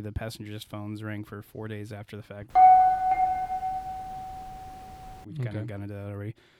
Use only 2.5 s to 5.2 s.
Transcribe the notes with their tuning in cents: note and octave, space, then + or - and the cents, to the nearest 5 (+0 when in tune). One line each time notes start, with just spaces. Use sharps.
F#5 +10
F#5 +30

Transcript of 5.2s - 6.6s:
We've kind Okay. of got into that already,